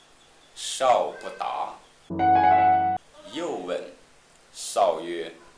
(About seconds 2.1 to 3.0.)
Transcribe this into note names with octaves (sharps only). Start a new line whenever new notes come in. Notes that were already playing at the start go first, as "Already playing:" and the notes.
Already playing: F#2 E3 A3
F#5
G#5
F#5
E5
F#5